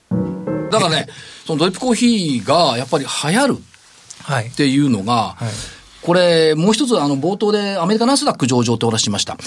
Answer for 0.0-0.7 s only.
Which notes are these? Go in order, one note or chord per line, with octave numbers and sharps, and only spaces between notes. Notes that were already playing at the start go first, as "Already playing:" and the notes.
F#2 D#3 F#3 B4
D#3 F#3 A4 C5